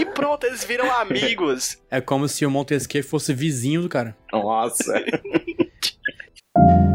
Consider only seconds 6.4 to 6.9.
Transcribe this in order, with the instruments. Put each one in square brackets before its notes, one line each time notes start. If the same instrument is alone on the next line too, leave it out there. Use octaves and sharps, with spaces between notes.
[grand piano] F2 D3 G3 F5